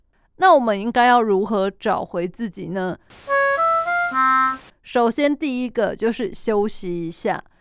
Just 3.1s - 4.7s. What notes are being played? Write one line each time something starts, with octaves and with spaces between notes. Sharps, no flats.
C#5
E5
F5
C4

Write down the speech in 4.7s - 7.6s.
首先，第一个就是休息一下。